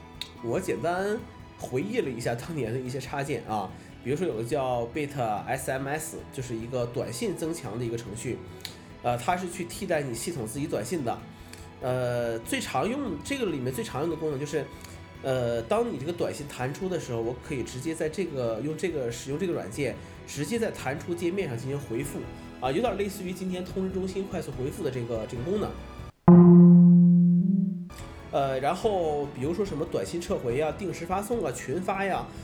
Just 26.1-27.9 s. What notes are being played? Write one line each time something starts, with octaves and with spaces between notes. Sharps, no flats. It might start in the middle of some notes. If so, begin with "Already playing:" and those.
F3
G3